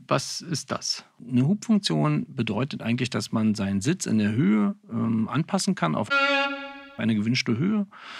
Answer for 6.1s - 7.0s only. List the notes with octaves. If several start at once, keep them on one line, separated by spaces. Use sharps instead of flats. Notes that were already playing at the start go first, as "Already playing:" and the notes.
Already playing: C#4